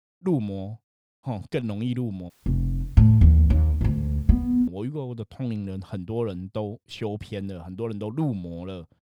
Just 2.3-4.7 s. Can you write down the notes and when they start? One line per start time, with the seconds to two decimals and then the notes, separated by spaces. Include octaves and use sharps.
2.46 F1
2.97 A2
3.21 D#2 E3
3.50 D#2
3.81 D2 G#2
4.29 B3